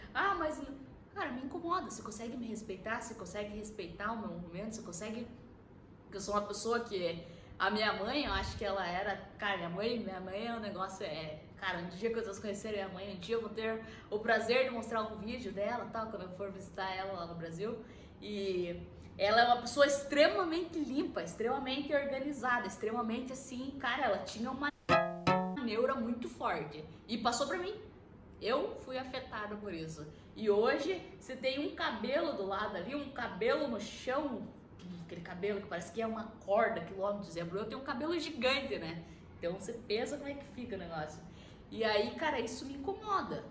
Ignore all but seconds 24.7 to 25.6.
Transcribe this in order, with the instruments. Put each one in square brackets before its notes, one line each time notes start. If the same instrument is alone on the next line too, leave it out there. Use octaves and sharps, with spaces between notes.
[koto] F3 D#5 E5 G#5
F#3 A4